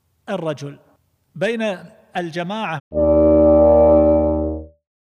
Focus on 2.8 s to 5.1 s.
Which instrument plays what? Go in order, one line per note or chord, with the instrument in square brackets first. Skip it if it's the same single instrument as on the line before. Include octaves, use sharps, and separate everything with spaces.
[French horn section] D#2 D5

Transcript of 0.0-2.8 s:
الرجل بين الجماعة